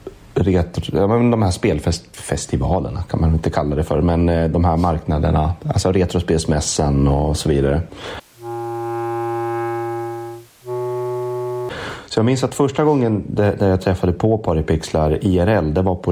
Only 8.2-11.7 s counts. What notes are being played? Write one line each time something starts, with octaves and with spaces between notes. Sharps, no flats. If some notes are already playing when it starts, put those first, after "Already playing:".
A#2
B2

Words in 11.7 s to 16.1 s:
Så jag minns att första gången där jag träffade på Paripixlar IRL, det var på